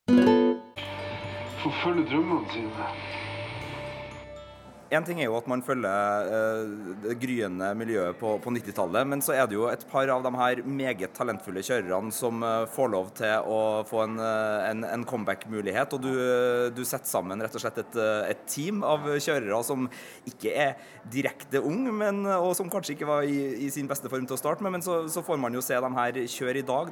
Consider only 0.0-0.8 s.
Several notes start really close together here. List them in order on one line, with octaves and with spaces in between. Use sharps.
B3 F4 C#5 F#4 A4